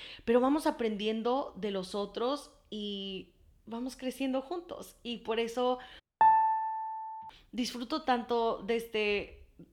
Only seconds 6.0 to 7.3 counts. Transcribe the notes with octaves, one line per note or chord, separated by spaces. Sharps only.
A5